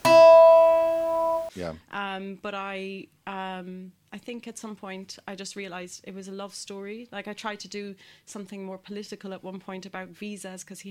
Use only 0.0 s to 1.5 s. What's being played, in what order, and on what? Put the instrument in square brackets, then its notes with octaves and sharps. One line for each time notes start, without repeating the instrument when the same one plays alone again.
[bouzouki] E4